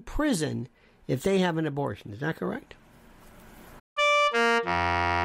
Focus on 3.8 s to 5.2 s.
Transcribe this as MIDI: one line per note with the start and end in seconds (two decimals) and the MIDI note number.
3.97 4.27 74
4.33 4.57 58
4.65 5.22 41